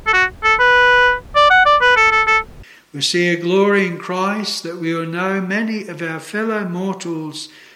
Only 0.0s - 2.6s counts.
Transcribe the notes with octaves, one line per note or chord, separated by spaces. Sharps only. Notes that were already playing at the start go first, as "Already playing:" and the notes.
A4
F#4
A4
B4
D5
F#5
D5
B4
A4
A4
A4